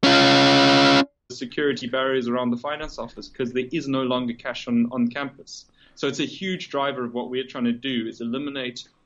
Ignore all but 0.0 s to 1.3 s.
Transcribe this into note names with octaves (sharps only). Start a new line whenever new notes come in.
C#4 F4